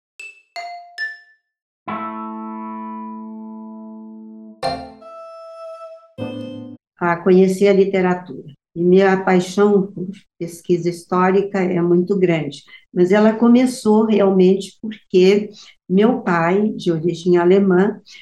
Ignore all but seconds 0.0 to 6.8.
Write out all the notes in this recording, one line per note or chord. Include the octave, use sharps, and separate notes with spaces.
E7
F5
A6
A3 E4
A3 C4 F5
E5
A2 B3 D4 C5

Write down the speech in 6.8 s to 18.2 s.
a conhecer a literatura. E minha paixão por pesquisa histórica é muito grande. Mas ela começou realmente porque meu pai, de origem alemã,